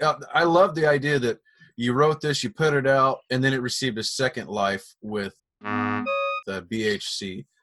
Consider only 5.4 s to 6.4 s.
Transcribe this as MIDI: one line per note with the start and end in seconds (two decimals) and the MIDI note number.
5.63 5.98 44
5.63 6.04 59
6.06 6.31 73
6.06 6.38 87